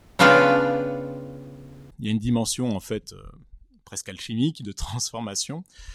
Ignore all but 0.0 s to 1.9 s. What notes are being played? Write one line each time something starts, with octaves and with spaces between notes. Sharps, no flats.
C#3 B3 D4 F4 B4 G5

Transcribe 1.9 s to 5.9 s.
il y a une dimension en fait euh, presque alchimique de transformation,